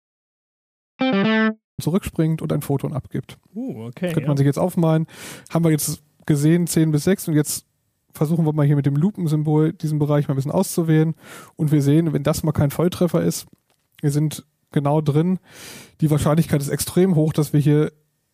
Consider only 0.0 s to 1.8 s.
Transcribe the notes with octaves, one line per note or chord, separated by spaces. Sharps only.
C4
G3
A3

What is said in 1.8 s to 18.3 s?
zurückspringt und ein Photon abgibt. Uh, okay. Könnte man sich jetzt aufmalen. Haben wir jetzt gesehen, 10 bis 6 und jetzt versuchen wir mal hier mit dem Lupensymbol diesen Bereich mal ein bisschen auszuwählen und wir sehen, wenn das mal kein Volltreffer ist, wir sind genau drin, die Wahrscheinlichkeit ist extrem hoch, dass wir hier